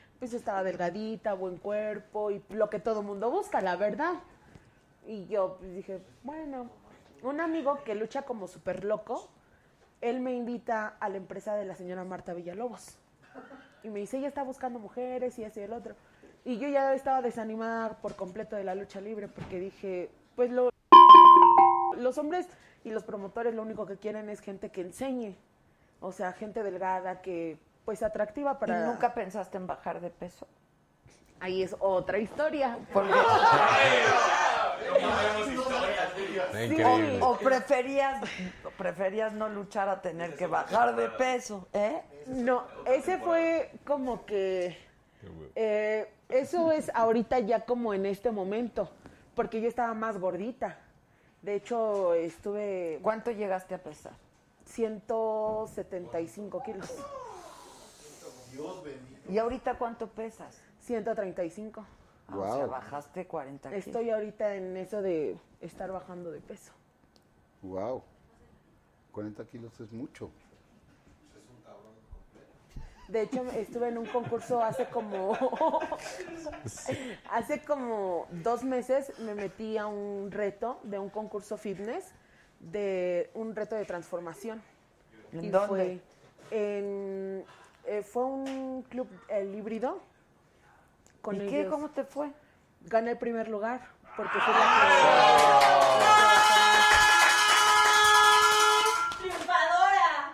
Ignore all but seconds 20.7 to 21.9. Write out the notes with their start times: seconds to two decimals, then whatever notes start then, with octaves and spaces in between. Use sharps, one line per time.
20.92 F4 C6
21.09 C6
21.14 F4
21.25 C6
21.36 F4
21.42 A#5
21.58 F4 G5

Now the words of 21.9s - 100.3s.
los hombres y los promotores lo único que quieren es gente que enseñe. O sea, gente delgada que pues atractiva para... ¿Y nunca pensaste en bajar de peso? Ahí es otra historia. Porque- Increíble. o, o preferías, preferías no luchar a tener que bajar de peso, ¿eh? No, ese fue como que... eh, eso es ahorita ya como en este momento, porque yo estaba más gordita. De hecho, estuve ¿Cuánto llegaste a pesar? 175 kilos. ¿Y ahorita cuánto pesas? 135. Ah, O sea, bajaste 40 kilos. Estoy ahorita en eso de estar bajando de peso. Wow. 40 kilos es mucho. De hecho, estuve en un concurso hace como. hace como dos meses me metí a un reto de un concurso fitness, de un reto de transformación. ¿En Y dónde? Fue, en, eh, fue un club, el híbrido. Con ¿Y qué? ¿Cómo te fue? Gané el primer lugar. Porque fui la